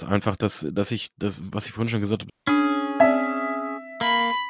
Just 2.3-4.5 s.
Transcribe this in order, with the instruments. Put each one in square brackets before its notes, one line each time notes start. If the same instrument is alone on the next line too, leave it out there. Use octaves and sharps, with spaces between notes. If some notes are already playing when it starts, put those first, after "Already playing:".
[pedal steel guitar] C#4 G#4 [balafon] D4
[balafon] C4 D5 [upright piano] E5
[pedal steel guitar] A#3 [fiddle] B5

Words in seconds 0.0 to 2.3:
einfach, dass, dass ich, das, was ich vorhin schon gesagt habe,